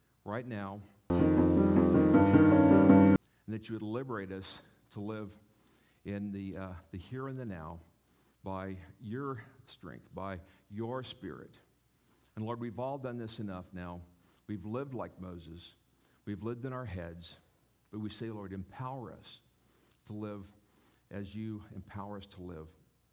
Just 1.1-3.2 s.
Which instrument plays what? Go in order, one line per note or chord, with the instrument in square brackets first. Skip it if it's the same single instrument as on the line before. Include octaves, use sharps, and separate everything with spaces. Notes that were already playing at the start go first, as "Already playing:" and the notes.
Already playing: [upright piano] F2
D#3
F2
G3
F2
D#3
G2
D#3
C#4
G3
G2